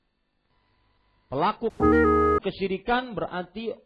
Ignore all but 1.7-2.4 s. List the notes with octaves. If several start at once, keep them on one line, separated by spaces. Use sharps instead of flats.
D#2 D#3 G#4
A#4
G#4